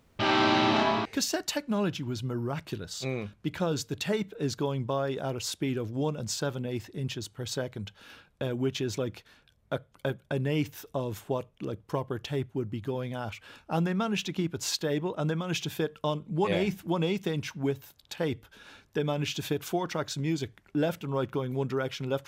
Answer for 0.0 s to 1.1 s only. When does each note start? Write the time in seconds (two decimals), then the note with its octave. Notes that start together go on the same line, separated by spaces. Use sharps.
0.20 B1 A2 D#4 G4
0.71 C#3 E4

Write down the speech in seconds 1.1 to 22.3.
Cassette technology was miraculous because the tape is going by at a speed of one and seven eighth inches per second, uh, which is like. A, a, an eighth of what like proper tape would be going at, and they managed to keep it stable, and they managed to fit on one Yeah. eighth one eighth inch width tape. They managed to fit four tracks of music, left and right going one direction, left